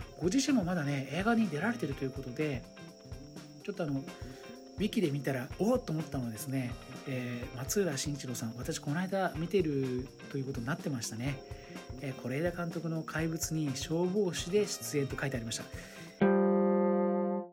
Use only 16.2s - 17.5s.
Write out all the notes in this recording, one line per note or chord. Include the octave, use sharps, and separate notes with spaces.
F3 G3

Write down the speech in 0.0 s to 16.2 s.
ご自身もまだね映画に出られてるということでちょっとあのウィキで見たらおおと思ったのはですね、えー、松浦慎一郎さん私この間見てるということになってましたね。是、えー、枝監督の「怪物」に消防士で出演と書いてありました。